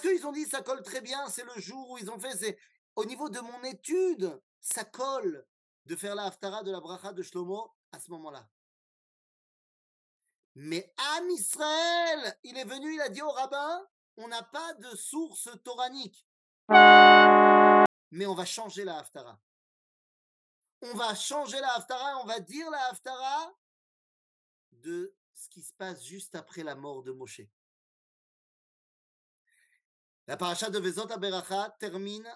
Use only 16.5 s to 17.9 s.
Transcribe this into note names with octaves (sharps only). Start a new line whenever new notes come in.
G#3 D4 F#4 F#5